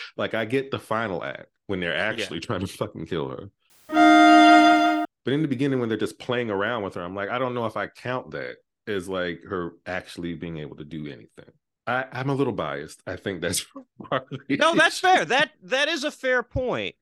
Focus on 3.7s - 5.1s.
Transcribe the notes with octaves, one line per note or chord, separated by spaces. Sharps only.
D#4 F5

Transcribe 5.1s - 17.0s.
But in the beginning, when they're just playing around with her, I'm like, I don't know if I count that as like her actually being able to do anything. I, I'm a little biased. I think that's No, that's fair. That that is a fair point.